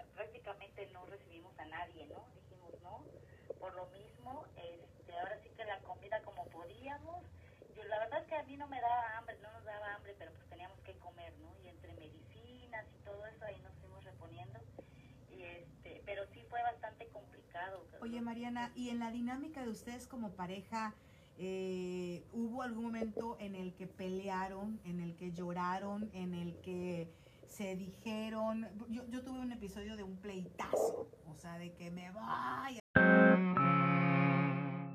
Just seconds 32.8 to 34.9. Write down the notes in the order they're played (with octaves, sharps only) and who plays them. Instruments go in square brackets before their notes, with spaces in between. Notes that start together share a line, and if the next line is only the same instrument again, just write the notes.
[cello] F#3 [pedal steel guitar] G#3 C4 G6
[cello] C#3 F3 [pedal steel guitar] E6